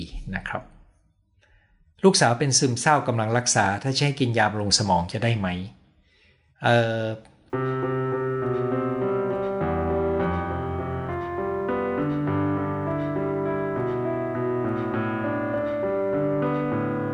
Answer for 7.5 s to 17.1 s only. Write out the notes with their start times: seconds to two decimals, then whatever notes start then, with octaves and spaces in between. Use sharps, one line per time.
7.53 C3
7.83 C3
8.12 C3
8.42 B2
8.72 C4
9.01 G3
9.30 G3
9.61 E2
9.90 G3
10.20 F2
10.50 C3
10.78 C3
11.09 F4
11.38 G3
11.68 B3
11.98 D3
12.27 G2
12.57 D3
12.87 E4
13.16 G3
13.45 E4
13.76 B2
14.05 E4
14.35 B2
14.64 A2
14.94 A2
15.24 D4
15.53 D4
15.83 G3
16.13 D3
16.42 B3
16.71 A2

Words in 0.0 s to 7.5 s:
นะครับลูกสาวเป็นซึมเศร้ากำลังรักษา ถ้าใช้กินยาบำรุงสมองจะได้ไหมเอ่อ